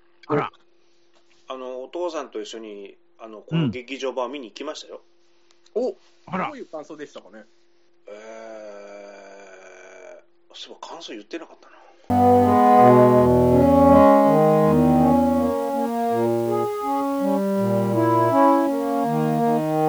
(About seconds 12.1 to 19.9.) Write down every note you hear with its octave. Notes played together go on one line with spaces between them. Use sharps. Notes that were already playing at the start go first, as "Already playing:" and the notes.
Already playing: G2 B3
G#3
B2
E2
C#4
G#3
D#3
E2
C#4
A#3
A#3
A#2
G#4
C#4
G3
A#2
E4
C#4
A#3
D#3
D#3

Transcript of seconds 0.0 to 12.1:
あら、あの、お父さんと一緒に、あの、この劇場版を見に行きましたよ。おあらどういう感想でしたかね？えー、そうい感想言ってなかったな。